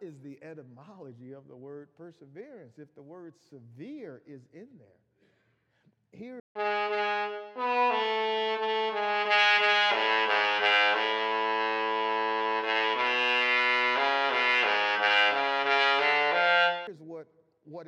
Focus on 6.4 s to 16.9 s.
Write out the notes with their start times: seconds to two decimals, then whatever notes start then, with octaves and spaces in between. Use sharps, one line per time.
6.56 G#3
6.89 G#3
7.57 B3
7.91 A3
8.58 A3
8.92 G#3
9.25 G#3
9.59 G#3
9.93 A2
10.27 G#2
10.60 G#2
10.94 A2
12.62 A2
12.95 B2
13.96 C#3
14.31 B2
14.64 G#2
14.98 G#2
15.31 C#3
15.65 C#3
15.99 D3
16.32 F3